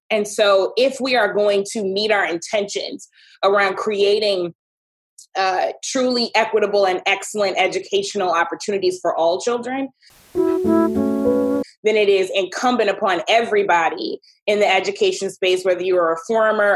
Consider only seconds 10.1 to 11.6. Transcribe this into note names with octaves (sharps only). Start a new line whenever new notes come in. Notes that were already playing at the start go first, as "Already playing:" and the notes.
E4 F#4
A3 E4
A3 C#4
B4